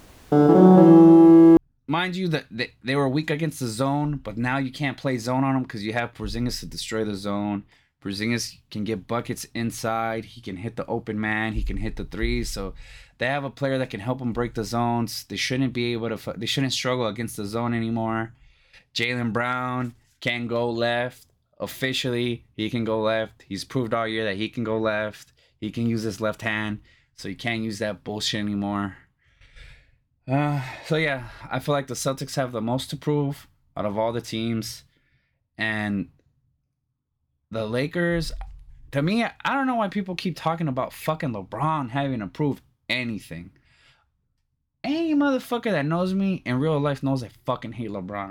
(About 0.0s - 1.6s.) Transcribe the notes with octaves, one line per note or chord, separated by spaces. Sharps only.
D3
E3
F#3
E3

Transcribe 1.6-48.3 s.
mind you, that they, they were weak against the zone, but now you can't play zone on them because you have Porzingis to destroy the zone. Porzingis can get buckets inside. He can hit the open man. He can hit the threes. So they have a player that can help them break the zones. They shouldn't be able to. They shouldn't struggle against the zone anymore. Jaylen Brown can go left officially. He can go left. He's proved all year that he can go left. He can use his left hand. So you can't use that bullshit anymore. Uh, so yeah, I feel like the Celtics have the most to prove out of all the teams, and the Lakers. To me, I don't know why people keep talking about fucking LeBron having to prove anything. Any motherfucker that knows me in real life knows I fucking hate LeBron.